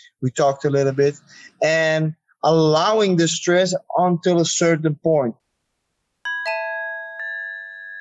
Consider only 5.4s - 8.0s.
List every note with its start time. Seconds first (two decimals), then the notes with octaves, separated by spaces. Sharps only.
6.25 B5 G#6
6.46 E5 A5 D#7
7.20 A6